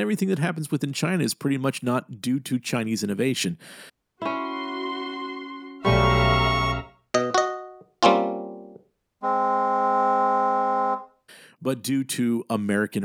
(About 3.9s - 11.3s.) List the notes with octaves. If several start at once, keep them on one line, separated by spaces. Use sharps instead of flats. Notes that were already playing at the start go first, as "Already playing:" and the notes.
C#4 E4 F#4 C6
B1 G3 A3 C#4 E5 F5 A#5 C#6
B2 D#5
F#4 D#5
G3 A#3 C4 C#4 F4
G#3 C4